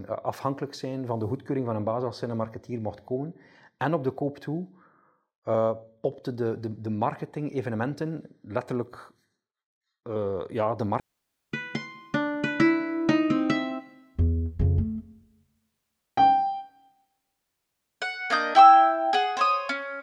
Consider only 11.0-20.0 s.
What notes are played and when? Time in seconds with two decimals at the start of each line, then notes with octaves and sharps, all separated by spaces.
11.53 B4
11.75 C6
12.14 D4
12.44 B4
12.60 E4
13.09 D#4
13.30 C4
13.50 E5
14.19 E2
14.59 F2 C#3
14.78 A3
16.17 G5
18.02 F#5
18.30 A#3 D4 D#5 G6
18.55 E4 G5 C#6 E6
19.13 G#4 F#5
19.37 C5 C#5 D#6
19.69 C#4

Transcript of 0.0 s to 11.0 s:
Uh, afhankelijk zijn van de goedkeuring van een baas als zijn een marketeer mocht komen. En op de koop toe uh, popte de, de, de marketing, evenementen, letterlijk eh, ja, de